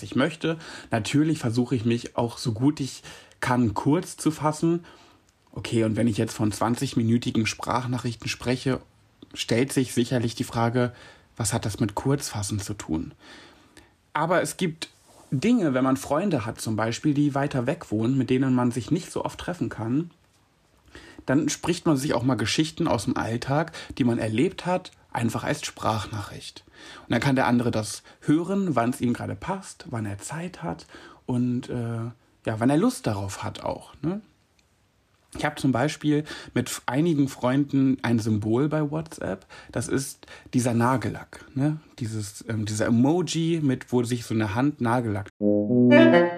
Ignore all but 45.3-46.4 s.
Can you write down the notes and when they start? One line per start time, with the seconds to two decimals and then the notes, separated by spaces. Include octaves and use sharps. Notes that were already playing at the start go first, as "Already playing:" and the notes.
45.41 G#2
45.69 B2
45.91 D4
45.98 E4
46.12 F3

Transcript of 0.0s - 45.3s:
ich möchte. Natürlich versuche ich mich auch so gut ich kann kurz zu fassen Okay, und wenn ich jetzt von 20-minütigen Sprachnachrichten spreche, stellt sich sicherlich die Frage, was hat das mit Kurzfassen zu tun? Aber es gibt Dinge, wenn man Freunde hat zum Beispiel, die weiter weg wohnen, mit denen man sich nicht so oft treffen kann, dann spricht man sich auch mal Geschichten aus dem Alltag, die man erlebt hat, einfach als Sprachnachricht. Und dann kann der andere das hören, wann es ihm gerade passt, wann er Zeit hat und äh, ja, wann er Lust darauf hat auch. Ne? Ich habe zum Beispiel mit einigen Freunden ein Symbol bei WhatsApp. Das ist dieser Nagellack, ne? Dieses, ähm, dieser Emoji mit, wo sich so eine Hand Nagellack